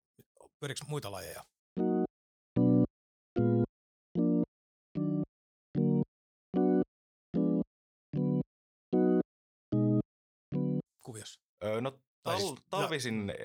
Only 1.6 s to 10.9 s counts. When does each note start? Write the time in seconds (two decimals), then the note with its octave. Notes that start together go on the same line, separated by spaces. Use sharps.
1.77 F#3 A#3 D#4 F#4
2.56 B2 F#3 B3 D4
3.36 A#2 G#3 B3 F4
4.15 F3 A#3 D4
4.95 D#3 F#3 D4
5.75 D3 F#3 A#3
6.54 F#3 B3 D4 F#4
7.34 F3 G#3 B3 D4
8.13 D3 F#3 B3
8.93 F#3 B3 D#4 F#4
9.72 B2 G#3 D#4
10.52 D3 F#3 B3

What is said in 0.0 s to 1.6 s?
Pyörikö muita lajeja